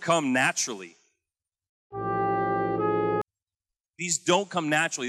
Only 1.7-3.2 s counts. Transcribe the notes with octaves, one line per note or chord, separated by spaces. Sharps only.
A1 A2 F3 G4
G#4